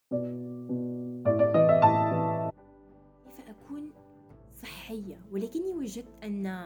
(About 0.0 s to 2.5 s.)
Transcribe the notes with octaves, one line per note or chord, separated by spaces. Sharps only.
B2 D5
B2
A2 D5
D5
E3 D#5
E5
A2 A5
E3